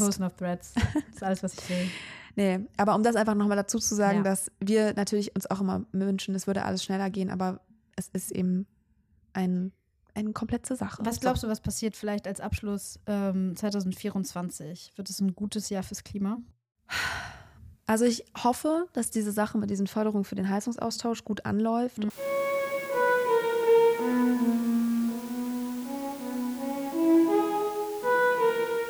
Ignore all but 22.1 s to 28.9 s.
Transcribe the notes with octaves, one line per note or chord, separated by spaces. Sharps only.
C#5
B4
A#4
A#4
B3
A#3
B3
C#4
B3
C#4
E4
G#4
B4
A#4